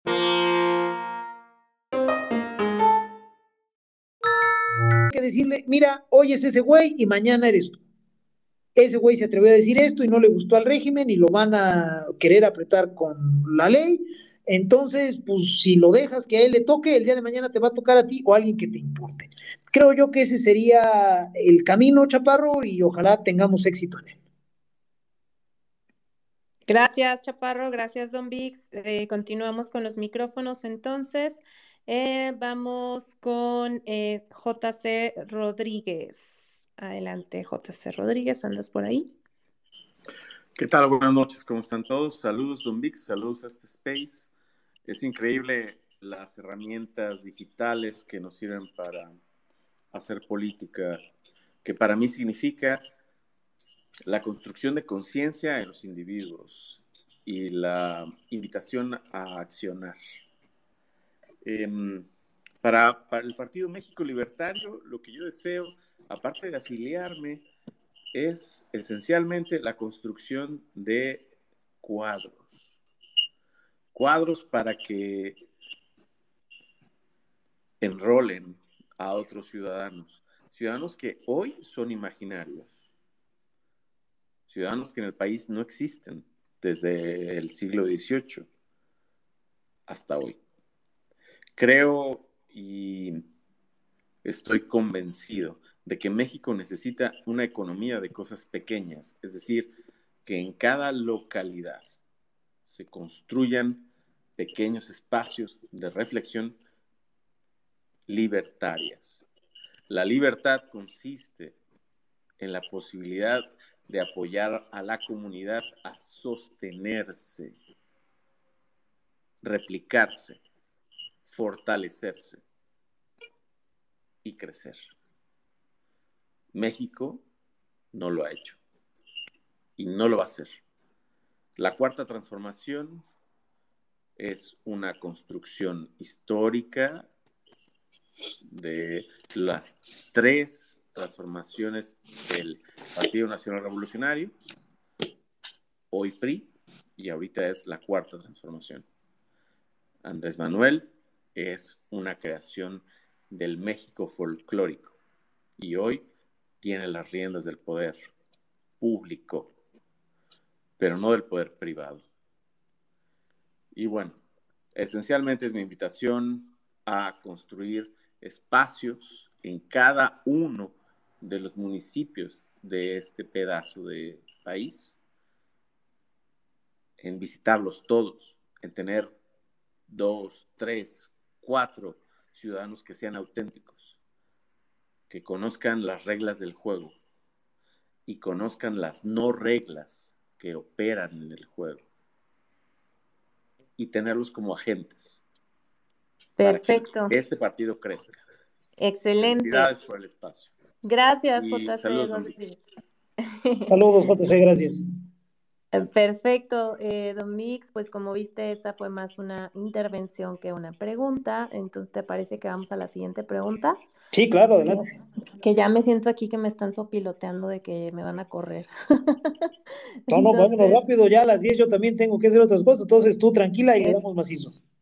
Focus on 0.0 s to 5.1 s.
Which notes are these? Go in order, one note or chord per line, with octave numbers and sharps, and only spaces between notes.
F3 A#3
C4
D#5
A#3
G#3
A4
A#4 E6 A6
C#7
A#2
F#6 B6